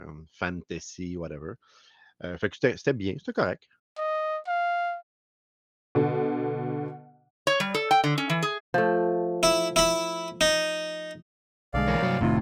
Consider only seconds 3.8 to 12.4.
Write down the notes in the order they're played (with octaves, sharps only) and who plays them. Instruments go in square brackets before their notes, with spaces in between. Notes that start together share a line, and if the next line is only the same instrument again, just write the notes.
[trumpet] D#5
F5
[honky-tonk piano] B2 D3
[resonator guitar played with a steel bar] C#5
G3
A4
G5
D3
C#4
E3
G#4
[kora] F3 A3
[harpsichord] E4
E4 B5
D#4
[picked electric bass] B1 D3 G#3 [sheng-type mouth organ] D5 F5
[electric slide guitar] E3 A#4 C#5
[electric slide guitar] G2 C3 C#5 [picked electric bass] F#3
[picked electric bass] F1 C3 D#3 [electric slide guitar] A2 [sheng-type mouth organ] F4